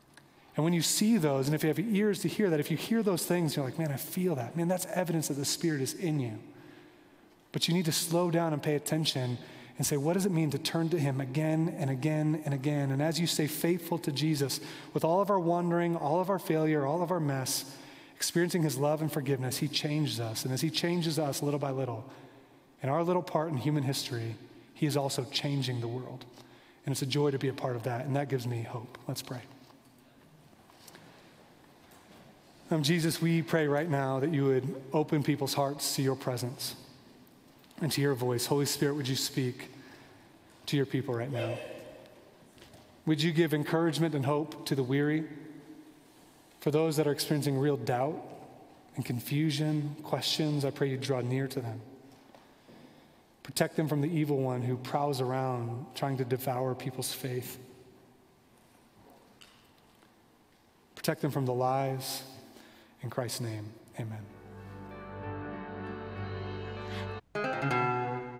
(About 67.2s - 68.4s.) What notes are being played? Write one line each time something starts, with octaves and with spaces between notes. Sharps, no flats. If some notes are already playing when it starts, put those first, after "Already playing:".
G#3
C4
A#2
C#3
B2